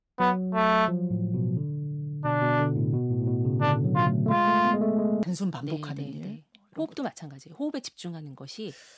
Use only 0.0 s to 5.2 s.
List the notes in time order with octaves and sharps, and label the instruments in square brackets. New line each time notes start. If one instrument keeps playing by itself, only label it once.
[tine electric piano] F#3 [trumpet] B3
[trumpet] A3
[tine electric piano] F3
A2
B2
D3
[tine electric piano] B2 [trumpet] D4
[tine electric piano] B2
D3
A2
B2
A2
A2
B2
C#3
[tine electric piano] D3 [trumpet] D4
[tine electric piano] F#3
[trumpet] F4
[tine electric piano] A3
A3
[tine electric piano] G#3 [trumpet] F4
[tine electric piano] A3
B3
G#3
A3
G#3